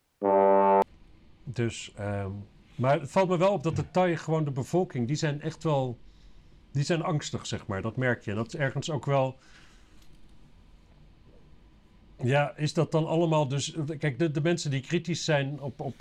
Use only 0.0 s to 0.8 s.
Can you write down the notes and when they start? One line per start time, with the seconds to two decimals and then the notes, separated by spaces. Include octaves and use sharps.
0.23 G2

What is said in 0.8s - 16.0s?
Dus, ehm, maar het valt me wel op dat de Thai gewoon de bevolking, die zijn echt wel, die zijn angstig, zeg maar. Dat merk je. En dat is ergens ook wel, ja, is dat dan allemaal dus, kijk, de, de mensen die kritisch zijn op, op,